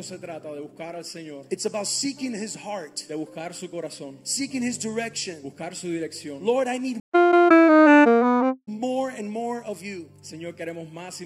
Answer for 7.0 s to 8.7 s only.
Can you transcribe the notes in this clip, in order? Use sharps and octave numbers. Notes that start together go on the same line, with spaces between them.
F4
F4
E4
D#4
D4
A#3
B3
C4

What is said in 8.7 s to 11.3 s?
more and more of you. Señor, queremos más y